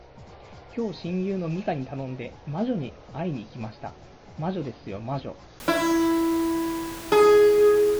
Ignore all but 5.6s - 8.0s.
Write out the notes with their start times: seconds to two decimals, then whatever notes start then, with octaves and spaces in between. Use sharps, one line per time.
5.68 E4
7.12 G#4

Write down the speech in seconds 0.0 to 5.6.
今日親友のミカに頼んで魔女に会いに行きました。魔女ですよ、魔女。